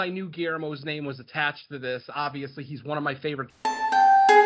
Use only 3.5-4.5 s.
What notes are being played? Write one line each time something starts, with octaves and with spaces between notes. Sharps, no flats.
A5
G5
G#4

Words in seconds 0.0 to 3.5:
I knew Guillermo's name was attached to this, obviously he's one of my favorite